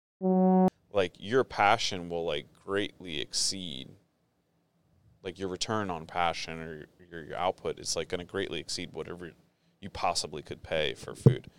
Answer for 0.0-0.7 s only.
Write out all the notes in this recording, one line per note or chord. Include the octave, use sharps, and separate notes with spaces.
F#3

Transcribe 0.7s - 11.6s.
like your passion will like greatly exceed like your return on passion or your, your output is like going to greatly exceed whatever you possibly could pay for food.